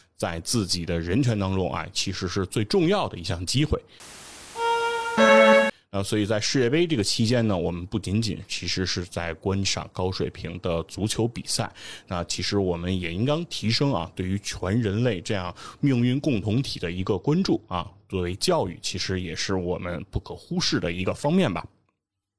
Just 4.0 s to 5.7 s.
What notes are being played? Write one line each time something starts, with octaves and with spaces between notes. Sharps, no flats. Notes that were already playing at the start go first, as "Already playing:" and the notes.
A#4
A3 C#5